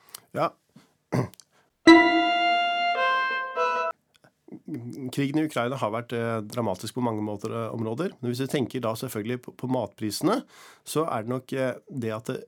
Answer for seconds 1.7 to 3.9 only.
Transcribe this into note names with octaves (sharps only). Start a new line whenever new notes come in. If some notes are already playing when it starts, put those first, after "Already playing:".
E4 F5 B5 B6
C5
B4 E5